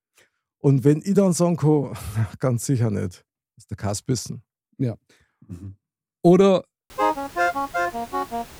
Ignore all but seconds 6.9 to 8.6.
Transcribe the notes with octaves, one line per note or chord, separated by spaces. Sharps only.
D#4 G#4 C5
C#4
F4 C5 F5
C#4
F4 C5 F5
A#3
C#4 F#4
A#3